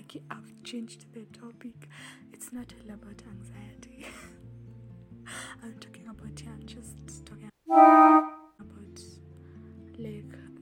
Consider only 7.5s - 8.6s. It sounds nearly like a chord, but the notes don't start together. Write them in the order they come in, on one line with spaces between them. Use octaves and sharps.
E4 G5 D#4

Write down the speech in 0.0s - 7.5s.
ke- I've changed the topic. It's not all about anxiety. I'm talking about yeah, I'm just talking